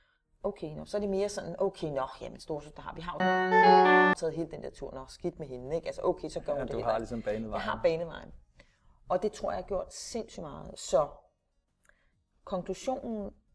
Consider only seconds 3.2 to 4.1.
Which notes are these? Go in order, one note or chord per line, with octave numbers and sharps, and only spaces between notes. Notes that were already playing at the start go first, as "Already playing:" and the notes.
Already playing: F#3 F#4
A4
F#3 G#4
D4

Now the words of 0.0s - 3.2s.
Okay, nå, så er det mere sådan, okay, nå, jamen storsøster har, vi har jo